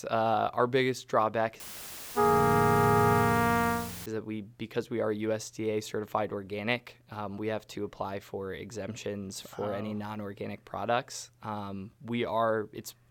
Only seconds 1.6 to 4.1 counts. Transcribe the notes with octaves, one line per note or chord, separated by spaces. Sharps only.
F1 A2 D3 A#3 G#4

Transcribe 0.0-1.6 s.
Uh, our biggest drawback